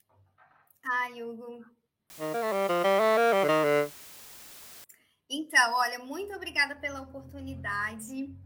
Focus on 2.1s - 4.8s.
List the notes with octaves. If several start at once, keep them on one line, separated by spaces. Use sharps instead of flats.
D#3
A#3
A3
G3
F3
G3
A3
A#3
G3
D3
D#3
D3